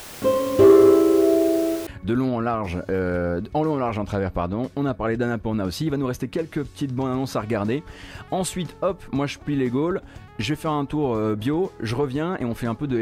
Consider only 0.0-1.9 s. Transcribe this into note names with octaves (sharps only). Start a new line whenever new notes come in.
C#4 C5
E4 G4 G#4 C5 D5 E5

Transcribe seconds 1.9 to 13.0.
de long en large, euh, en long en large en travers pardon. On a parlé d'Annapurna aussi. Il va nous rester quelques petites bonnes annonces à regarder. Ensuite, hop, moi je plie les Gaules. Je vais faire un tour euh, bio, je reviens et on fait un peu de